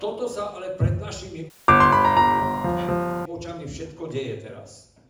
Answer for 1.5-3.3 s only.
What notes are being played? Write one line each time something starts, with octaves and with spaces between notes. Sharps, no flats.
G1 D6
C6
G1 B5
A#5
G1 A#5
G1
F3
F3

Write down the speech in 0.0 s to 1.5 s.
toto sa ale pred našimi